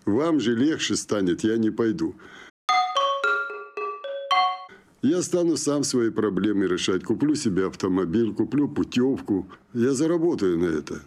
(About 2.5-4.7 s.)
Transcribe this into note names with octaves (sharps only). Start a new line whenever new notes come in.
F#5 D#6
C#5 C#6
G#4 F6
G#4
G#4
C#5
F#5 C#6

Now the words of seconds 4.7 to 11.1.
Я стану сам свои проблемы решать. Куплю себе автомобиль, куплю путевку. Я заработаю на это.